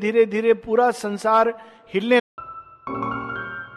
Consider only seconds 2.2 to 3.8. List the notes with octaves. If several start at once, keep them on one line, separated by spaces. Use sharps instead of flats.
E6
A#2 G3 A#3 C#4 C#6
E6
C#6
F6
F6
G6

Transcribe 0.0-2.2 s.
धीरे धीरे पूरा संसार हिलने